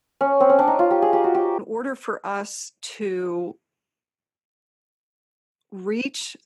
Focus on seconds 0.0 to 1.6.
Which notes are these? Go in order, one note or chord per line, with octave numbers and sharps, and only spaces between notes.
C#4
C4
C#4
D4
D#4
F4
G4
G#4
G4
F#4
G4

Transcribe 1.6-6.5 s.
order for us to reach